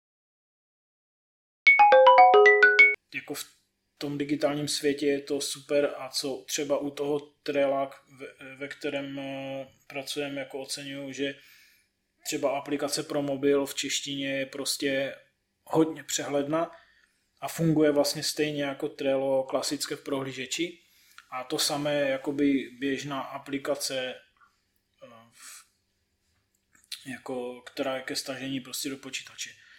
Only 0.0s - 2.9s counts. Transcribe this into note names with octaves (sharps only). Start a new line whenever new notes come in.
C#7
G#5
C5
B5
F#5
G#4
B6
F#6
C#7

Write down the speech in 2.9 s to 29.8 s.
jako v tom digitálním světě je to super a co třeba u toho Trela, ve, ve kterém eh, pracujeme, jako oceňuju, že třeba aplikace pro mobil v češtině je prostě hodně přehledná a funguje vlastně stejně jako Trello klasické v prohlížeči a to samé jakoby běžná aplikace eh, jako, která je ke stažení prostě do počítače.